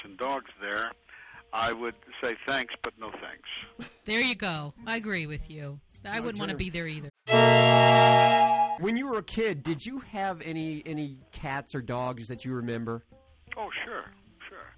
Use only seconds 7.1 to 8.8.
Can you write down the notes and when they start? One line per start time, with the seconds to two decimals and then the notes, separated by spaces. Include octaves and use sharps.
7.28 B2 A#3 A4 E5
7.69 G#5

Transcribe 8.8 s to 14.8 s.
When you were a kid, did you have any any cats or dogs that you remember? Oh, sure, sure.